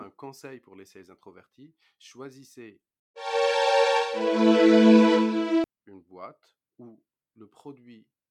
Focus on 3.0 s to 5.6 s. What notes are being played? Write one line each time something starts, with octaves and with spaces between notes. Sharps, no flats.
A#4 C#5 G5 A5
A3 E4 B4
E4